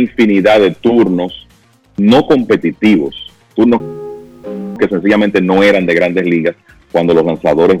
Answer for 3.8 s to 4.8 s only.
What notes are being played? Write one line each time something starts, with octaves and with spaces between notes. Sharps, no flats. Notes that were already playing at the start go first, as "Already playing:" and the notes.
Already playing: D#3 B3 F4 G#4 C5
G3 C4 D#4 G4 G#4 C5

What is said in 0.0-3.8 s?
infinidad de turnos no competitivos, turnos